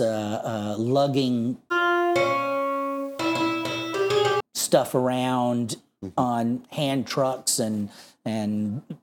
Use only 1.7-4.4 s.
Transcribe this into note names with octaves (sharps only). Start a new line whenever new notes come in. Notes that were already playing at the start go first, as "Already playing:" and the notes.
Already playing: F4
C#4
E4
E4
E4
G4
G#4
G4